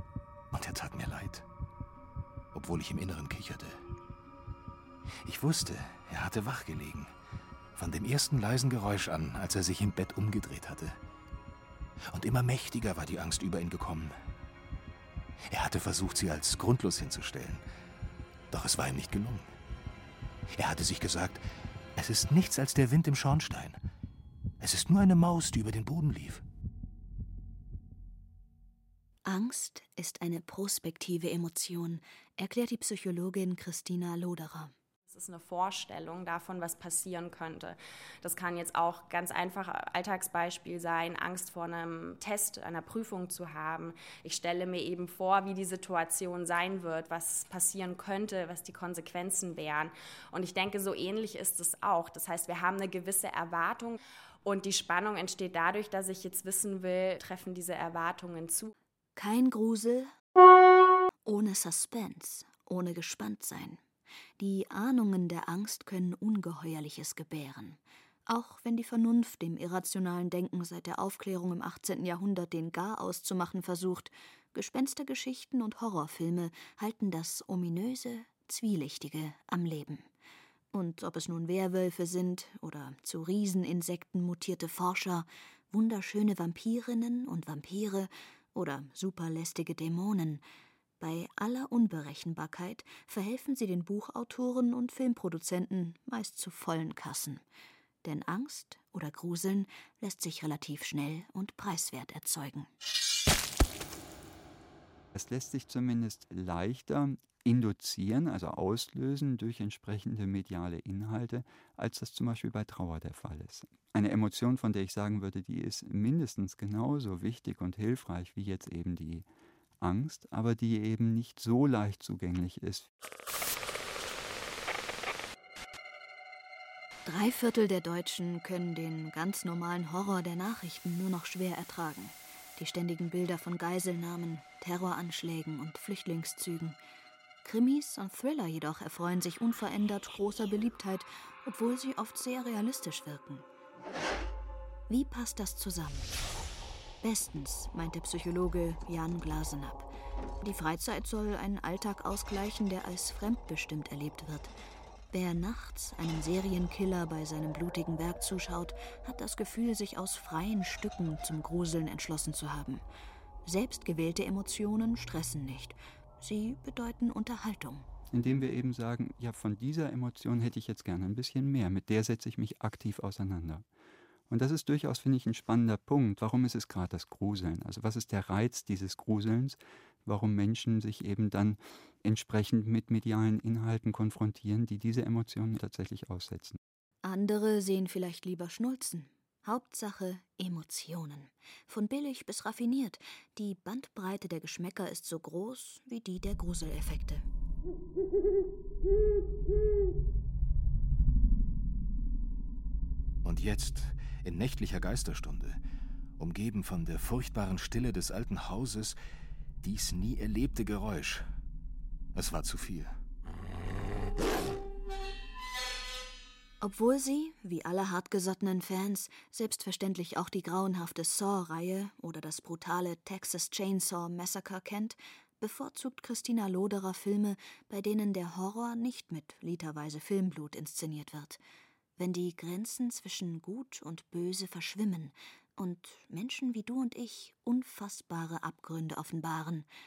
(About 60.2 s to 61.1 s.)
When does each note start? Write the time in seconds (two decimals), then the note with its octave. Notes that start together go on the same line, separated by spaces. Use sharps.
60.36 F#4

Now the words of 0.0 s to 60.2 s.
Und er tat mir leid. Obwohl ich im Inneren kicherte. Ich wusste, er hatte wach gelegen. Von dem ersten leisen Geräusch an, als er sich im Bett umgedreht hatte. Und immer mächtiger war die Angst über ihn gekommen. Er hatte versucht, sie als grundlos hinzustellen. Doch es war ihm nicht gelungen. Er hatte sich gesagt, es ist nichts als der Wind im Schornstein. Es ist nur eine Maus, die über den Boden lief. Angst ist eine prospektive Emotion, erklärt die Psychologin Christina Loderer. Ist eine Vorstellung davon, was passieren könnte. Das kann jetzt auch ganz einfach Alltagsbeispiel sein, Angst vor einem Test, einer Prüfung zu haben. Ich stelle mir eben vor, wie die Situation sein wird, was passieren könnte, was die Konsequenzen wären. Und ich denke, so ähnlich ist es auch. Das heißt, wir haben eine gewisse Erwartung und die Spannung entsteht dadurch, dass ich jetzt wissen will, treffen diese Erwartungen zu. Kein Grusel